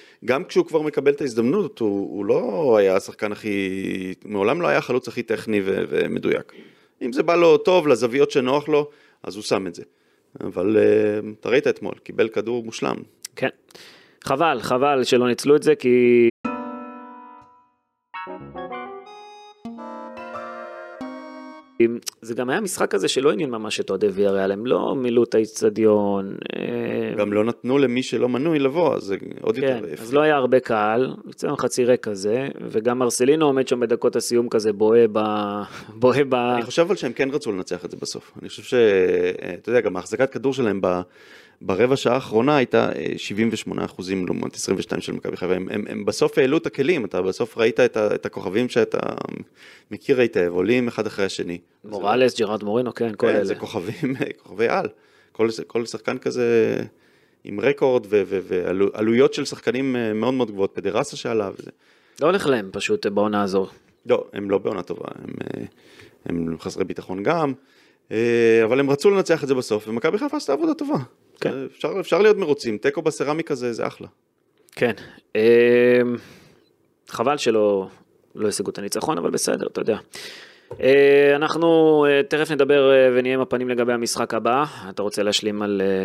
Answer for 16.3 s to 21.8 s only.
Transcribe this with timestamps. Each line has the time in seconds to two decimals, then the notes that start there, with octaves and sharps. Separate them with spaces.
16.44 A#3 B3 D4 E6 D#7
18.14 A#5 C#6 E6 F#6 G#6
18.27 F#3 C#4 D#4
18.40 C#2
18.54 F3 C4 F#4 C#5 G#6
18.70 B3 F#4 C6 D6 F#6
18.86 G4
19.06 G#4 D#6
19.65 A#3
19.77 D4 E4 A#4 C5 D#5
20.17 F4 B5 E7
20.34 D5 D6 E6
21.01 C4 D#4 C#6